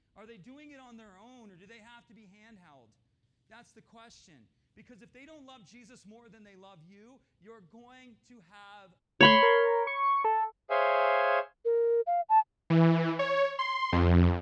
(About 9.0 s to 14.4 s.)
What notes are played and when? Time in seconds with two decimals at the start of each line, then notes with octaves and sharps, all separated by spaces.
9.21 A3 C#5 B5 C6
9.43 A#4
9.87 C#6
10.24 A4
10.70 G#4 C5 C#5 E5 F5 G#5
11.65 A#4
12.07 F5
12.29 A5
12.70 E3
13.19 C#5
13.59 C6
13.92 F2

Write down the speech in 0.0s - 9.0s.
Are they doing it on their own or do they have to be handheld? That's the question. Because if they don't love Jesus more than they love you, you're going to have